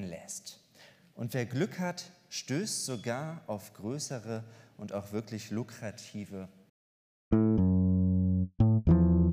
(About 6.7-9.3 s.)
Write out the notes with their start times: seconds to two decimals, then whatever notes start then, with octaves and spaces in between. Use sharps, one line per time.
7.32 A2
7.58 F#2
8.60 A2
8.87 E2 E3 F3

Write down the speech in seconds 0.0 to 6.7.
lässt. Und wer Glück hat, stößt sogar auf größere und auch wirklich lukrative